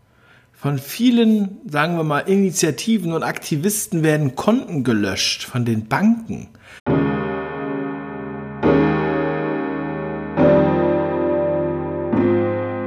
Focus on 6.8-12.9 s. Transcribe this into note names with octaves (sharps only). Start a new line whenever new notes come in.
D#2 C#3 G#3
D#2 D#3 G#3 C#4 G#4
F2 D#3 G3 C4
G#2 F3 C4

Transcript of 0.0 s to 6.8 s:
Von vielen, sagen wir mal, Initiativen und Aktivisten werden Konten gelöscht von den Banken.